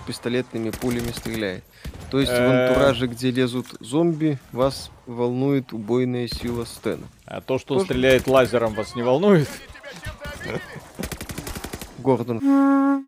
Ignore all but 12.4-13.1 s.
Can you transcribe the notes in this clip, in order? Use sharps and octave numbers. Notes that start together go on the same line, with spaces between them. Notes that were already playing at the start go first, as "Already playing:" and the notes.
C#4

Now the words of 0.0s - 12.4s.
пистолетными пулями стреляет. То есть в Э. антураже, где лезут зомби, вас волнует убойная сила Стена. А то, что он стреляет лазером, вас не волнует? Гордон